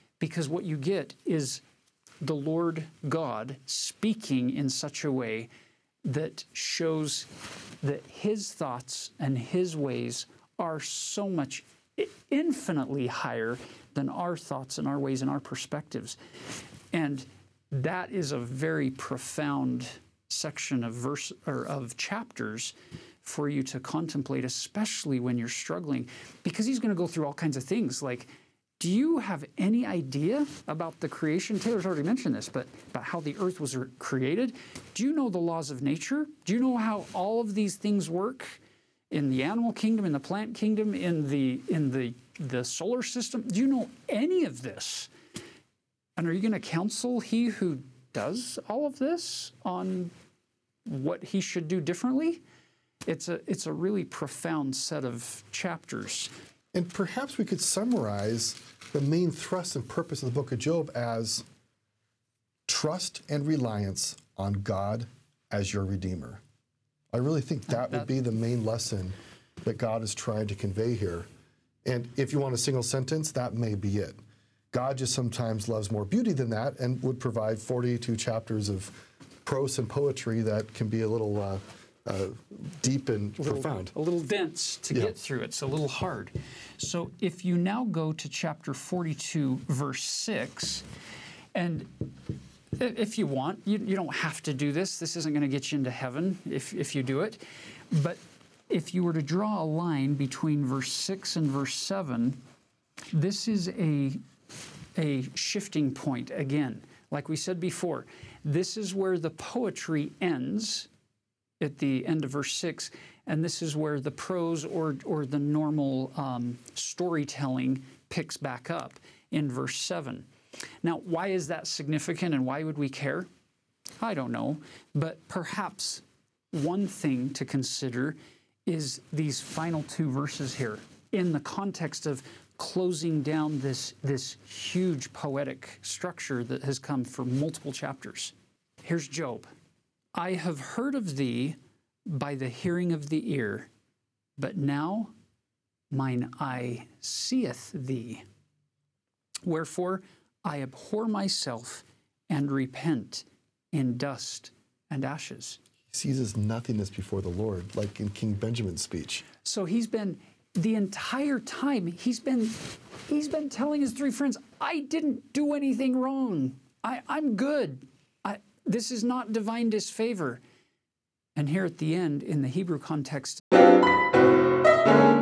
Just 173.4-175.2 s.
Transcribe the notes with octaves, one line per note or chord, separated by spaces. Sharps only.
F#3 B3 C4 D4 F4 G4
B5 B6
F1 A2 C4 F#4
D#5 E5
D3 G#3 A#3 C#4